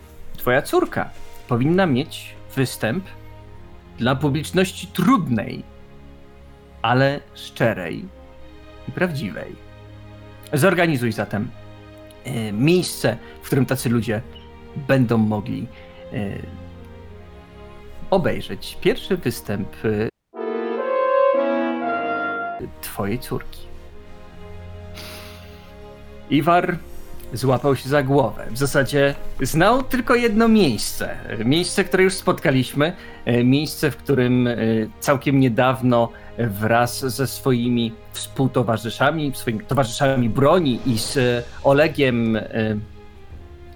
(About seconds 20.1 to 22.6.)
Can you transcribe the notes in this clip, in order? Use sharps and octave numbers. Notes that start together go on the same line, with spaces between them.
A#3 B3 E4 F4 G4 A4
C5 C#5
B3 C#4 E4
G#1 F#2 A2 D#3 F5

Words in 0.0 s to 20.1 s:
twoja córka powinna mieć występ dla publiczności trudnej, ale szczerej i prawdziwej. Zorganizuj zatem e, miejsce, w którym tacy ludzie będą mogli e, obejrzeć pierwszy występ e,